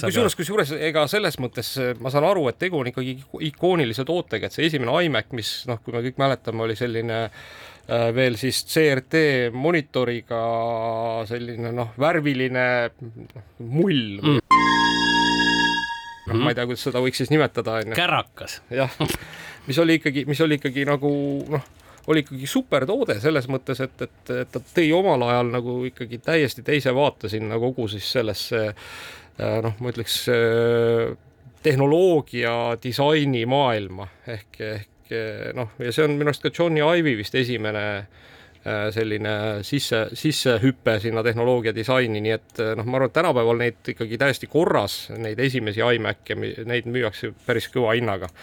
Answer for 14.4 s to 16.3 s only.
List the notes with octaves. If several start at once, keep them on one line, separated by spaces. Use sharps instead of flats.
A#1 A#5 C6 G#6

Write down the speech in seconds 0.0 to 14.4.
kusjuures aga..., kusjuures ega selles mõttes ma saan aru, et tegu on ikkagi ikoonilise tootega, et see esimene iMac, mis noh, kui me kõik mäletame, oli selline äh, veel siis CRT monitoriga selline noh, värviline mull või mm -hmm.